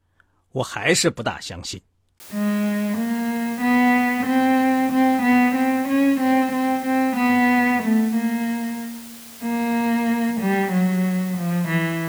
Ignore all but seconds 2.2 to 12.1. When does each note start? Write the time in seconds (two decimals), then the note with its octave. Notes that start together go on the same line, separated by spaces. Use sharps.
2.32 G#3
2.97 A#3
3.61 B3
4.26 C4
4.91 C4
5.22 B3
5.55 C4
5.87 C#4
6.20 C4
6.52 C4
6.84 C4
7.16 B3
7.81 A3
8.13 A#3
9.42 A#3
10.39 G3
10.71 F#3
11.36 F3
11.68 E3